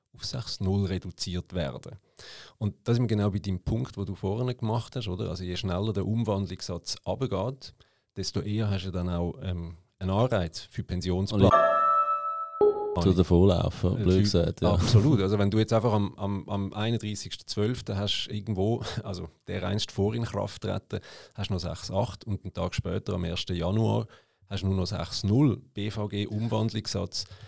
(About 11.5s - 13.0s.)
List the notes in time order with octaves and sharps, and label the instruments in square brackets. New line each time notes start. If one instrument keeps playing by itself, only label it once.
[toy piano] D5 E5 D6 [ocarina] E6
[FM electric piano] G#4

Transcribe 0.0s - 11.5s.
auf 6,0 reduziert werden. Und das ist genau bei dem Punkt, wo du vorhin gemacht hast, oder? Also je schneller der Umwandlungssatz abgeht, desto eher hast du dann auch ähm, ein Anreiz für Pensionsplanung.